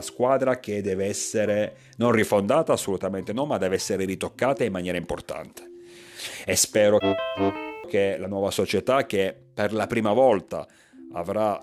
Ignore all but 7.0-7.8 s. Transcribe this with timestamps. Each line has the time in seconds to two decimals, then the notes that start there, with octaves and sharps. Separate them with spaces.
7.01 G2 E5
7.18 C5
7.37 G2 D#4
7.55 A4